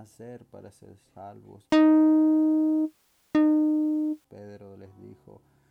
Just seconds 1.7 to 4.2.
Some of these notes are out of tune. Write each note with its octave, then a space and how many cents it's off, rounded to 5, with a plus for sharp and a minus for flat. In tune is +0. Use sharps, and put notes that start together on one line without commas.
D#4 +0
D#4 -30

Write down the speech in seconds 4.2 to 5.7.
Pedro les dijo,